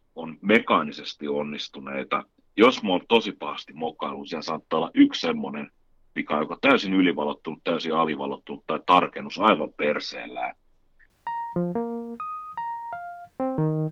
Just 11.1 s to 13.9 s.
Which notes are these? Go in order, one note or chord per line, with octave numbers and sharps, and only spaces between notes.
A#5
F3
A#3
D#6
A#5
F5
C4
D#3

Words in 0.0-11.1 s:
on mekaanisesti onnistuneita. Jos mä oon tosi pahasti mokailu, siellä saattaa olla yksi semmoinen vika, joka on täysin ylivalottunut, täysin alivalottunut tai tarkennus aivan perseellään.